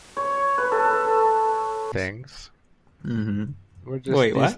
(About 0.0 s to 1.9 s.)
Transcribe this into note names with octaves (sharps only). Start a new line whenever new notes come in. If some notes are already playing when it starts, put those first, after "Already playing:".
C#5
B4
A4
B4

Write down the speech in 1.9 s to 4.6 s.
things. Mm-hmm. We're just Wait, these what?